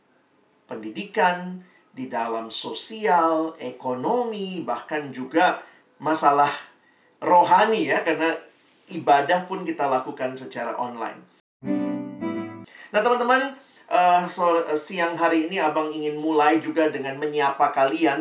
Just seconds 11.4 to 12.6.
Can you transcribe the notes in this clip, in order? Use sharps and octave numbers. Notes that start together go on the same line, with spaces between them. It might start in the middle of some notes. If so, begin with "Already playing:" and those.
C3 G3 B3 D4
A2 G3 B3 E4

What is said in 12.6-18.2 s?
Nah, teman-teman, uh, so, uh, siang hari ini Abang ingin mulai juga dengan menyapa kalian.